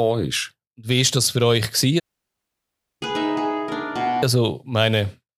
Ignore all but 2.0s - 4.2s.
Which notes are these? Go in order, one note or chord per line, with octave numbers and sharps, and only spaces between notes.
G#4 B4
D#4 E5
G#4
D4 A#4
B2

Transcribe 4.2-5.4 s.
Also, meine,